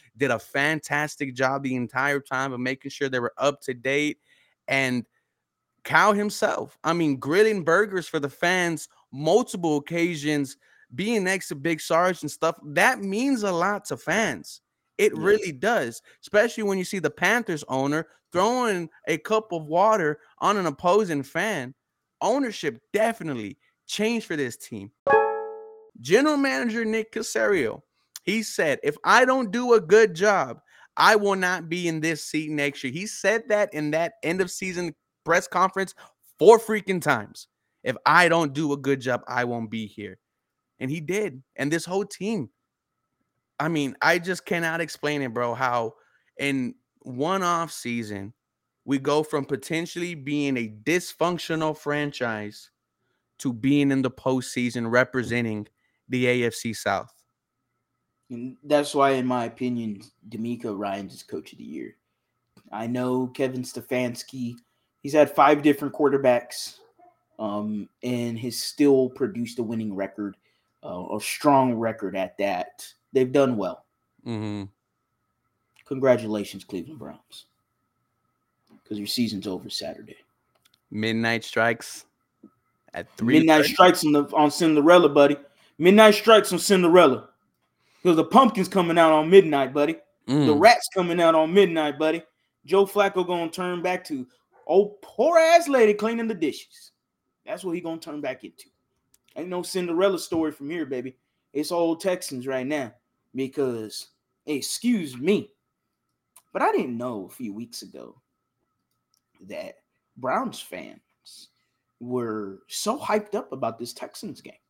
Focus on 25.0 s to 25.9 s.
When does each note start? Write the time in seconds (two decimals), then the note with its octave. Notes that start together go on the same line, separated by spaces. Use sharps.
25.07 C#5
25.10 G#5
25.13 A4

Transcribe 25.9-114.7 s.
General manager Nick Caserio, he said, if I don't do a good job, I will not be in this seat next year. He said that in that end of season press conference four freaking times. If I don't do a good job, I won't be here. And he did. And this whole team. I mean, I just cannot explain it, bro. How in one off season, we go from potentially being a dysfunctional franchise to being in the postseason representing the AFC South. And that's why, in my opinion, DeMeco Ryan's is coach of the year. I know Kevin Stefanski, he's had five different quarterbacks, um, and has still produced a winning record, uh, a strong record at that. They've done well. Mm-hmm. Congratulations, Cleveland Browns. Because your season's over Saturday. Midnight strikes at three. Midnight strikes on the on Cinderella, buddy. Midnight strikes on Cinderella. Because the pumpkin's coming out on midnight, buddy. The Mm. rats coming out on midnight, buddy. Joe Flacco gonna turn back to old poor ass lady cleaning the dishes. That's what he gonna turn back into. Ain't no Cinderella story from here, baby. It's old Texans right now. Because excuse me, but I didn't know a few weeks ago that Browns fans were so hyped up about this Texans game.